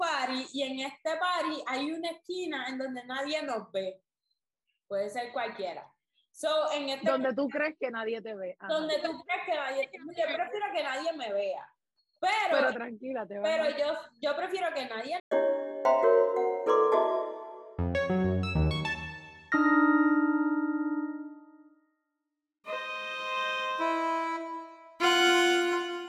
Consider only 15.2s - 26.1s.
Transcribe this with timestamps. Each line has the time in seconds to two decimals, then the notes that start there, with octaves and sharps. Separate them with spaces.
15.31 D4 E4 G4 C#5 D#5
15.85 C5 E5 F5 G5 A#5 C6
16.03 F#4 A#4 C#5
16.36 F#5
16.66 E4 A4 B4 D5 C6 D6
16.92 E4 F#4 G#4 D#5 E5 A5
17.78 F2
17.95 C#5
18.10 F#3
18.24 F#2
18.43 E6
18.55 D#2
18.71 C#6
18.85 A5
19.52 D4 D#4 D#6 F6 A#6
22.66 C5 D#5
23.79 E4
25.00 F4 F#5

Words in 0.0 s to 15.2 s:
party y en este party hay una esquina en donde nadie nos ve. Puede ser cualquiera. So, en este Donde tú crees que nadie te ve. Ajá. donde tú crees que nadie, yo prefiero que nadie me vea. Pero, Pero tranquila, te pero a yo, yo prefiero que nadie